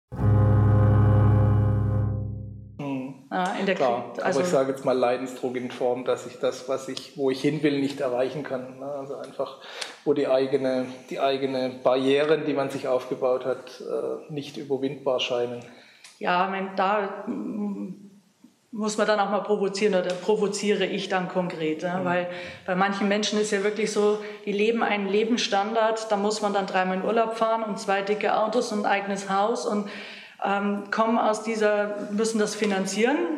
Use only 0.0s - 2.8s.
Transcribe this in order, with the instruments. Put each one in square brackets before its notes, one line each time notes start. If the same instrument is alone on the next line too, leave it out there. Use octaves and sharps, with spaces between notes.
[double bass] C2 G#2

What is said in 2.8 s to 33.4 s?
Mhm. Ja, in der Klar, also, aber ich sage jetzt mal Leidensdruck in Form, dass ich das, was ich, wo ich hin will, nicht erreichen kann. Ne? Also einfach, wo die eigene, die eigene Barrieren, die man sich aufgebaut hat, äh, nicht überwindbar scheinen. Ja, da muss man dann auch mal provozieren oder provoziere ich dann konkret. Ja? Mhm. Weil bei manchen Menschen ist ja wirklich so, die leben einen Lebensstandard, da muss man dann dreimal in Urlaub fahren und zwei dicke Autos und ein eigenes Haus und ähm, kommen aus dieser, müssen das finanzieren,